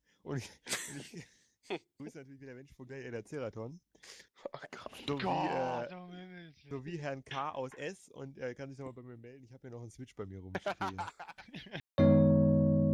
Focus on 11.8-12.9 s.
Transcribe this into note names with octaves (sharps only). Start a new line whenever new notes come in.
F#2 D#3 G#3 B3 D#4 C#5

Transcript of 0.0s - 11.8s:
und ich, und ich grüße natürlich wieder Mensch.net der Ceraton. Oh Gott. Sowie, Gott, äh, Willen. sowie Herrn K. aus S und äh, kann sich nochmal bei mir melden. Ich habe hier noch einen Switch bei mir rumstehen.